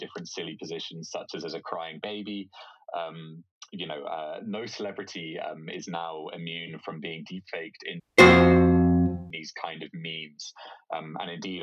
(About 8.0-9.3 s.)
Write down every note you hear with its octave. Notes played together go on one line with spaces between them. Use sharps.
F2 F#4 C5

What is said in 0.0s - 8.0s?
different silly positions, such as as a crying baby. Um, you know, uh, no celebrity um, is now immune from being deepfaked in